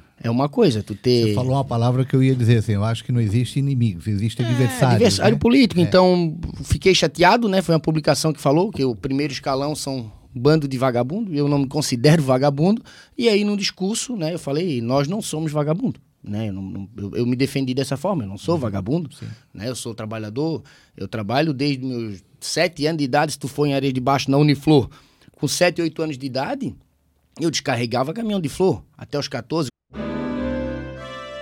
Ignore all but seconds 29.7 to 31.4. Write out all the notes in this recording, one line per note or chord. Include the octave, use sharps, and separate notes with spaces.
D2 G3 G#3 B3 D4 E4
C2 C5
D5 E5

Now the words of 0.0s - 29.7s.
é uma coisa, tu ter... Você falou uma palavra que eu ia dizer assim, eu acho que não existe inimigos, existe é, adversário. Adversário né? político, é. então fiquei chateado, né, foi uma publicação que falou que o primeiro escalão são bando de vagabundo, eu não me considero vagabundo, e aí num discurso, né, eu falei, nós não somos vagabundo. Né? Eu, não, eu, eu, me defendi dessa forma, eu não sou uhum. vagabundo, né? eu sou trabalhador, eu trabalho desde meus sete anos de idade, se tu for em areia de baixo na Uniflor, com sete, oito anos de idade, eu descarregava caminhão de flor até os 14.